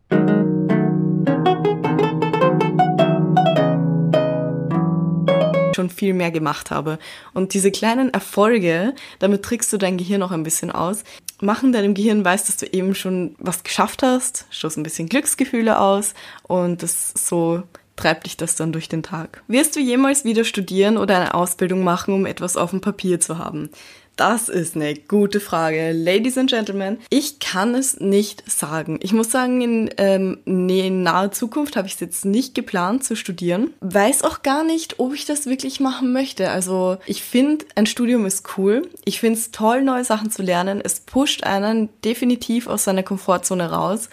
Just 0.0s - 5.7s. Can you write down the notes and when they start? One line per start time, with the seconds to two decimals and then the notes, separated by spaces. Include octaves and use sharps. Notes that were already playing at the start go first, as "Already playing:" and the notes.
0.12 F#2 D#3 F#3 G#3
0.28 G#3
0.69 F#2 D#3 F#3 A3
1.27 E2 C3 D#3 C#4
1.46 F#4
1.65 G#4
1.84 E2 C3 D#3 A4
1.99 G#4
2.03 A4
2.22 A4
2.33 A4
2.41 E2 D#3 F#3 C5
2.61 A4
2.79 F#5
2.98 E2 D#3 F#3 E5
3.37 F#5
3.46 E5
3.56 E2 C#3 E3 D#5
4.13 E2 C#3 E3 D#5
4.71 F#2 E3
5.28 F#2 E3 C#5
5.41 D#5
5.54 C#5